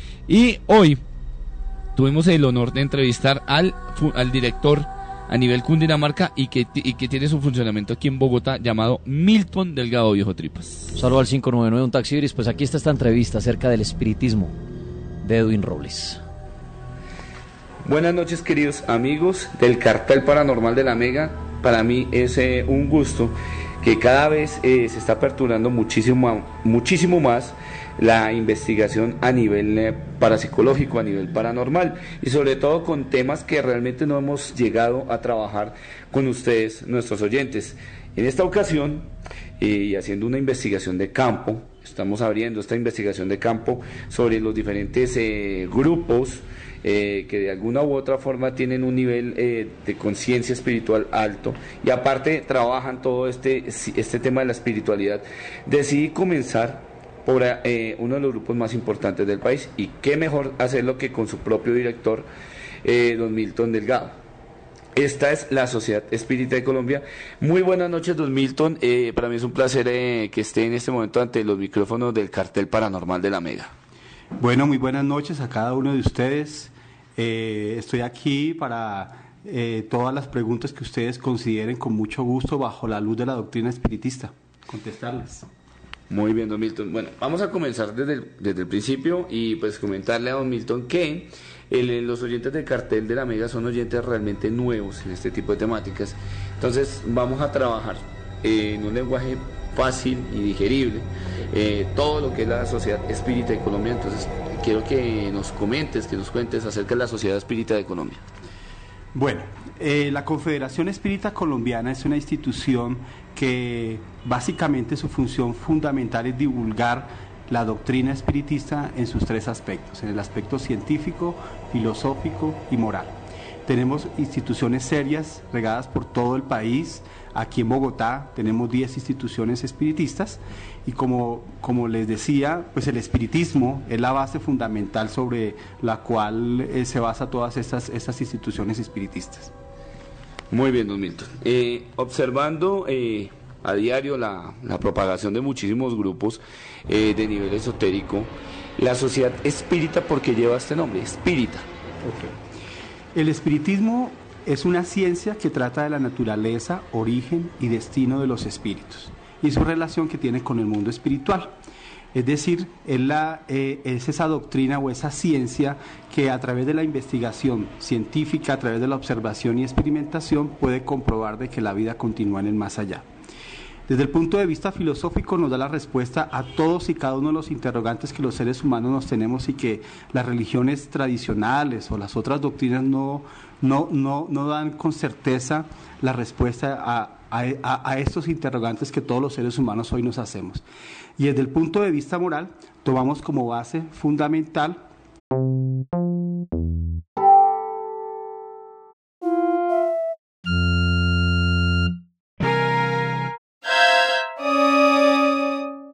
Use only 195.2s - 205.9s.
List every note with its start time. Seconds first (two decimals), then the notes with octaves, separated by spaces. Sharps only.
195.31 C3
195.93 F3
196.52 E2
197.17 G4 A4 B5
199.23 E4 F4
199.70 E5
200.46 F2 F6
202.40 C3 E3 G3 A#4 F5 G#5
203.66 C5 E5 F5 A#5 G6 G#6
204.40 C#4 D5 D#6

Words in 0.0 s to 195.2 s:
Y hoy tuvimos el honor de entrevistar al, al director a nivel Cundinamarca y que, y que tiene su funcionamiento aquí en Bogotá llamado Milton Delgado Viejo Tripas. Saludo al 599, un taxi Iris. Pues aquí está esta entrevista acerca del espiritismo de Edwin Robles. Buenas noches queridos amigos del cartel paranormal de la Mega. Para mí es eh, un gusto que cada vez eh, se está aperturando muchísimo, muchísimo más la investigación a nivel eh, parapsicológico, a nivel paranormal y sobre todo con temas que realmente no hemos llegado a trabajar con ustedes, nuestros oyentes. En esta ocasión, eh, y haciendo una investigación de campo, estamos abriendo esta investigación de campo sobre los diferentes eh, grupos eh, que de alguna u otra forma tienen un nivel eh, de conciencia espiritual alto y aparte trabajan todo este, este tema de la espiritualidad. Decidí comenzar por eh, uno de los grupos más importantes del país. Y qué mejor hacerlo que con su propio director, eh, don Milton Delgado. Esta es la Sociedad Espírita de Colombia. Muy buenas noches, don Milton. Eh, para mí es un placer que esté en este momento ante los micrófonos del cartel paranormal de la Mega. Bueno, muy buenas noches a cada uno de ustedes. Eh, estoy aquí para todas las preguntas que ustedes consideren con mucho gusto bajo la luz de la doctrina espiritista. Contestarles. Muy bien, don Milton. Bueno, vamos a comenzar desde el, desde el principio y pues comentarle a don Milton que el- los oyentes del cartel de la Mega son oyentes realmente nuevos en este tipo de temáticas. Entonces vamos a trabajar eh, en un lenguaje fácil y digerible eh, todo lo que es la Sociedad Espírita de Colombia. Entonces quiero que nos comentes, que nos cuentes acerca de la Sociedad Espírita de Colombia. Bueno, eh, la Confederación Espírita Colombiana es una institución que básicamente su función fundamental es divulgar la doctrina espiritista en sus tres aspectos, en el aspecto científico, filosófico y moral. Tenemos instituciones serias regadas por todo el país. Aquí en Bogotá tenemos 10 instituciones espiritistas y como, como les decía, pues el espiritismo es la base fundamental sobre la cual eh, se basa todas estas, estas instituciones espiritistas. Muy bien, don Milton. Eh, observando eh, a diario la, propagación de muchísimos grupos eh, de nivel esotérico, la sociedad espírita, porque lleva este nombre? Espírita. El espiritismo es una ciencia que trata de la naturaleza, origen y destino de los espíritus y su relación que tiene con el mundo espiritual. Es decir, eh, es esa doctrina o esa ciencia que a través de la investigación científica, a través de la observación y experimentación, puede comprobar de que la vida continúa en el más allá. Desde el punto de vista filosófico nos da la respuesta a todos y cada uno de los interrogantes que los seres humanos nos tenemos y que las religiones tradicionales o las otras doctrinas no, no, no, no dan con certeza la respuesta a, a, estos interrogantes que todos los seres humanos hoy nos hacemos. Y desde el punto de vista moral tomamos como base fundamental